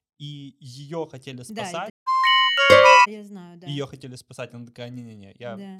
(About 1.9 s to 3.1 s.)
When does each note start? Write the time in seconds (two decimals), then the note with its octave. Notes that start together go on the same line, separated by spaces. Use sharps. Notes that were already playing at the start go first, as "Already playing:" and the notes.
2.07 C6
2.24 A#6 C#7 F#7
2.57 C#5 F6 F7
2.70 C5 D5 C#6 B6
2.84 B5 D6 D#7 E7